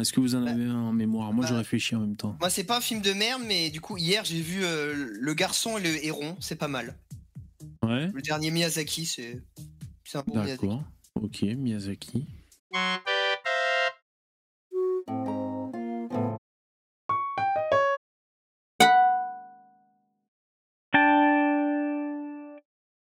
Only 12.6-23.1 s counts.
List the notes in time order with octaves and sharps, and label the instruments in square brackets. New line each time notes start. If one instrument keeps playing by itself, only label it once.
[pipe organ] F#3 C6 C#6
G4 B4 D5 G5
C5 E5 F5 A#5
[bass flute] F#4
[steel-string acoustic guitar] A2 [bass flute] C4
[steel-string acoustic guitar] G#2 A#5
[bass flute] A#3 [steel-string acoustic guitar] F4
[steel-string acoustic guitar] A2 C#3 F3 [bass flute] B3
[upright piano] C#6
G5
D#5
C#5
[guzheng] F#5 B5
[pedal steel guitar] D4 G5 A5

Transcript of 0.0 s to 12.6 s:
Est-ce que vous en avez un en mémoire? Moi, je bah, réfléchis en même temps. Moi, c'est pas un film de merde, mais du coup, hier, j'ai vu euh, Le Garçon et le Héron. C'est pas mal. Ouais, Le dernier Miyazaki, c'est un bon Miyazaki. d'accord. Ok, Miyazaki.